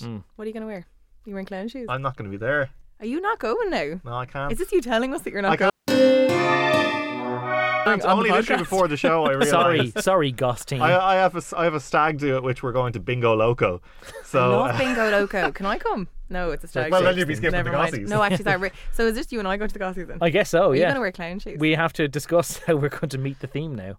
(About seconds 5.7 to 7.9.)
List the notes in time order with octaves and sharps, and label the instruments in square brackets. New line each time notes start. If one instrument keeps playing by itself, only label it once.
[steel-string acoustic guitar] C4 D4
[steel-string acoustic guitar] C#3 F4 F#4 [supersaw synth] D#5 A5 D6
[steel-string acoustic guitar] D4
[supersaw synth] B2
D#5 F#5 C#6